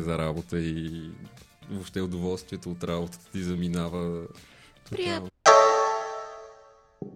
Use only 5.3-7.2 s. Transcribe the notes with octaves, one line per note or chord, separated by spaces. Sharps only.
A4 C#5 D#5 E5 G5